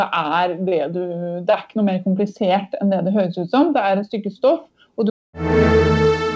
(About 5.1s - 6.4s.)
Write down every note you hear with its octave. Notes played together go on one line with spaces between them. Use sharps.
E2 D#3 A3 A4